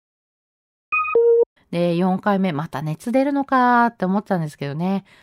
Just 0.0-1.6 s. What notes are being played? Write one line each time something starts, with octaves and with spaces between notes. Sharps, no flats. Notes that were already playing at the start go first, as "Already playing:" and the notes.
D#6
A#4